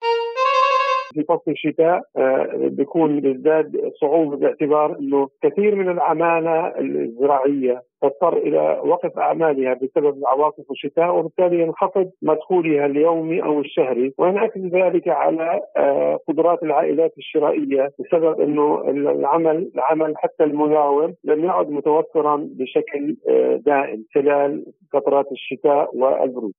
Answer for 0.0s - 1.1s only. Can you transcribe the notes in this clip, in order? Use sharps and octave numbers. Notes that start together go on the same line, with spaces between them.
A#4
C5
C#5
C5
C#5
C5
C#5
C5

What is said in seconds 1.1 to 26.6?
في فصل الشتاء آه، بيكون بيزداد صعوبة باعتبار إنه كثير من العماله الزراعية تضطر إلى وقف أعمالها بسبب عواصف الشتاء وبالتالي ينخفض مدخولها اليومي أو الشهري. وينعكس ذلك على آه، قدرات العائلات الشرائية بسبب إنه العمل العمل حتى المياوم لم يعد متوفرا بشكل آه، دائم خلال فترات الشتاء والبرود.